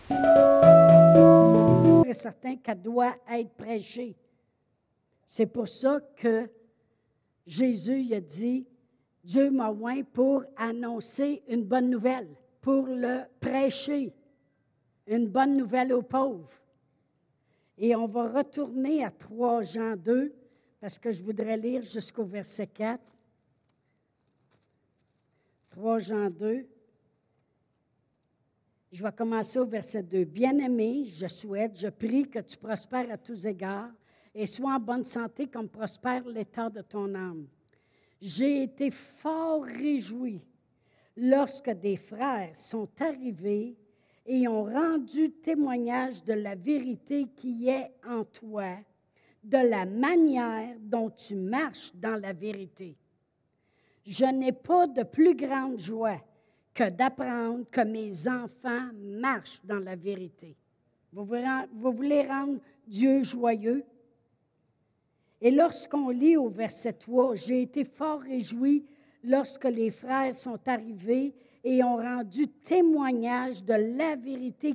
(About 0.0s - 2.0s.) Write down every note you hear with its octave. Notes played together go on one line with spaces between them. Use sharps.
C#4 F#5
E5
C#4 C#5
E3 E5
E3 E5
E4 C#5
A3
A4
B2
E4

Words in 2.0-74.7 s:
et certain qu'elle doit être prêchée. C'est pour ça que Jésus a dit, Dieu m'a oint pour annoncer une bonne nouvelle, pour le prêcher, une bonne nouvelle aux pauvres. Et on va retourner à 3 Jean 2, parce que je voudrais lire jusqu'au verset 4. 3 Jean 2. Je vais commencer au verset 2. Bien-aimé, je souhaite, je prie que tu prospères à tous égards et sois en bonne santé comme prospère l'état de ton âme. J'ai été fort réjoui lorsque des frères sont arrivés et ont rendu témoignage de la vérité qui est en toi, de la manière dont tu marches dans la vérité. Je n'ai pas de plus grande joie que d'apprendre que mes enfants marchent dans la vérité. Vous voulez rendre Dieu joyeux? Et lorsqu'on lit au verset 3, j'ai été fort réjoui lorsque les frères sont arrivés et ont rendu témoignage de la vérité